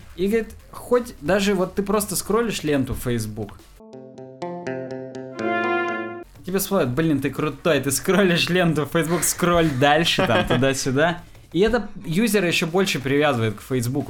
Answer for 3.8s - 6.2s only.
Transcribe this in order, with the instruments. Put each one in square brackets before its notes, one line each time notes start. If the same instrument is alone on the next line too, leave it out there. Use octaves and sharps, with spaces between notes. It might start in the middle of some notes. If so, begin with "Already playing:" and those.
Already playing: [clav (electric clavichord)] A3
C3
C3
F3
C3
C3
C3
[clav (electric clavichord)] A2 [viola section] F4
[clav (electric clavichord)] B3
A2